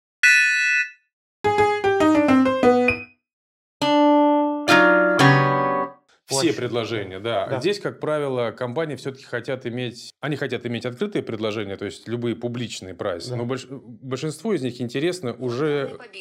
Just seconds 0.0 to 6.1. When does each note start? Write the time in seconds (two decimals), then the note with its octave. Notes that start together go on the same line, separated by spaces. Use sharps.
0.23 F#6 A6 B6 D#7 E7
1.44 G#4
1.58 G#4
1.84 G4
2.00 D#4
2.15 D4
2.28 C4
2.45 C5
2.63 B3
2.88 D#7
3.82 D4
4.68 F#3 C4 D#4 F4 D5
5.19 C#3 F#3 B3 D4 G4 C#5